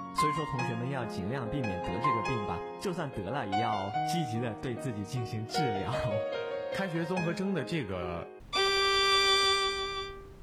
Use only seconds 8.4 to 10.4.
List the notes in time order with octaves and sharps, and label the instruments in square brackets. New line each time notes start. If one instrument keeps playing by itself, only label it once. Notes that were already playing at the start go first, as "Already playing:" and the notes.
[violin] G4 D6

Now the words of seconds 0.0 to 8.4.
所以说，同学们要尽量避免得这个病吧，就算得了，也要积极的对自己进行治疗。开学综合征的这个。